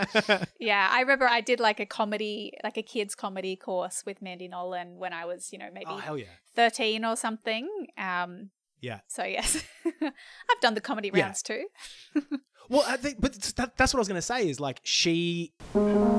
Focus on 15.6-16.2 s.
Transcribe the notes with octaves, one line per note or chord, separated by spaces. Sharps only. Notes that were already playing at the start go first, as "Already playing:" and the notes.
G#3
G#3
A#3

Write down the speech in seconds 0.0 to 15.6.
Yeah, I remember I did like a comedy, like a kids comedy course with Mandy Nolan when I was, you know, maybe oh hell yeah, 13 or something. Um, yeah. so yes, I've done the comedy Yeah. rounds too. Well, I think, but that, that's what I was going to say is like she